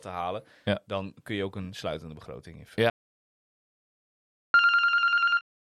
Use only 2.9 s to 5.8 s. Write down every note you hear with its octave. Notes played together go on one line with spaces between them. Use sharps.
F6